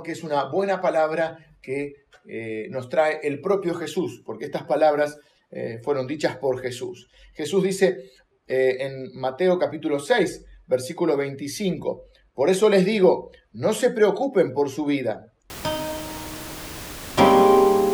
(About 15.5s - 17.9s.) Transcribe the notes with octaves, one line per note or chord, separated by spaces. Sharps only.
D#4
G3 G#3 A#3 C4 C#4 D#4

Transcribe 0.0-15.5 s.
que es una buena palabra que eh, nos trae el propio Jesús, porque estas palabras eh, fueron dichas por Jesús. Jesús dice en Mateo capítulo 6, versículo 25, por eso les digo, no se preocupen por su vida,